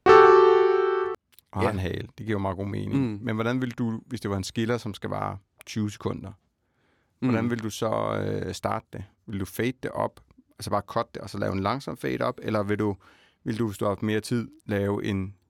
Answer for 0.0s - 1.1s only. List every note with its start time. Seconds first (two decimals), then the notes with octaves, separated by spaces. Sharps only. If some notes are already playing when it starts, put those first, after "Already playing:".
0.06 F#4 G4 A4